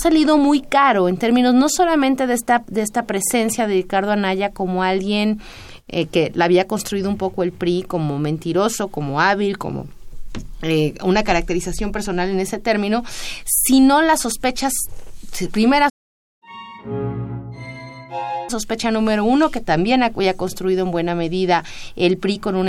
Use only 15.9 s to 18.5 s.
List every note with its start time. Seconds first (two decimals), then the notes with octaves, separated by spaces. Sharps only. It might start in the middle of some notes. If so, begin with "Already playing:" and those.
16.46 A#5 C#6
16.83 B1 A#2 C#3
17.54 C3 E4 C7
18.09 F4 C5 F5 G#5 A#5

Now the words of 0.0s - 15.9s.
salido muy caro en términos no solamente de esta de esta presencia de Ricardo Anaya como alguien eh, que la había construido un poco el PRI como mentiroso, como hábil, como eh, una caracterización personal en ese término, sino las sospechas primera